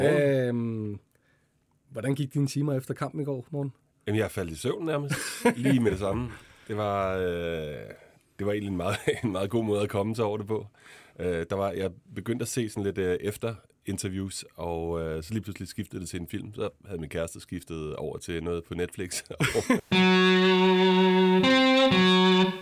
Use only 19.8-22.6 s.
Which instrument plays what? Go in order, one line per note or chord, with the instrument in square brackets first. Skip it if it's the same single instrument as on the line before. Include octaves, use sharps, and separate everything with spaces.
[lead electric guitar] F#3
C4
F#3